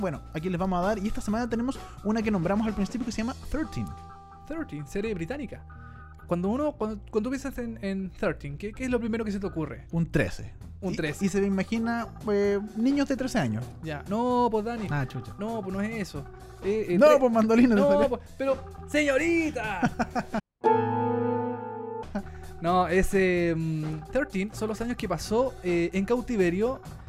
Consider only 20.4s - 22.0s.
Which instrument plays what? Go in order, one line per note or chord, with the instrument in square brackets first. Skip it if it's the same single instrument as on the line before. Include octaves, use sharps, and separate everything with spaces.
[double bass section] A2 B3 [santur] A4 A#4 G#5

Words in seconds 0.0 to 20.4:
Bueno, aquí les vamos a dar. Y esta semana tenemos una que nombramos al principio que se llama 13. 13, serie británica. Cuando uno, cuando, cuando tú piensas en, en 13, ¿qué, qué es lo primero que se te ocurre? Un 13. Un Y- 13. Y, se me imagina eh, niños de 13 años. Ya, no, pues Dani. Ah, chucha. No, pues no es eso. Eh, eh, No, pues mandolina. No, pues, pero, señorita.